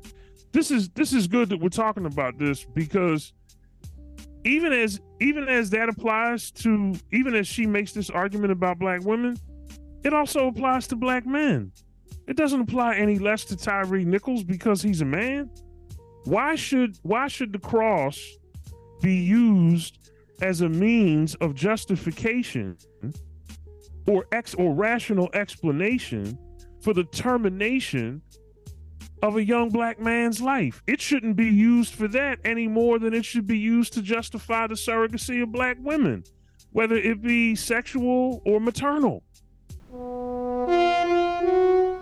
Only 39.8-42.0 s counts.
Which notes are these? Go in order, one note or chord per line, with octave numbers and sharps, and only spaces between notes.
B3
F4
F4
F#4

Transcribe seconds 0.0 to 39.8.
this is this is good that we're talking about this because even as even as that applies to even as she makes this argument about black women, it also applies to black men. It doesn't apply any less to Tyre Nichols because he's a man. Why should why should the cross be used as a means of justification or ex or rational explanation for the termination of a young black man's life. It shouldn't be used for that any more than it should be used to justify the surrogacy of black women, whether it be sexual or maternal.